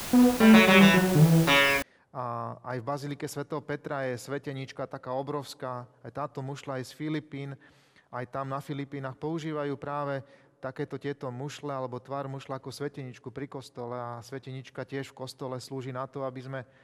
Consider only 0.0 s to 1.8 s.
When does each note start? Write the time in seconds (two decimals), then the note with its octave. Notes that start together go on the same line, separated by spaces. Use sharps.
0.13 B3
0.40 G3 A3
0.54 F#3
0.67 F#3 G3
0.80 E3
0.94 F#3
1.15 D3
1.21 E3
1.47 C#3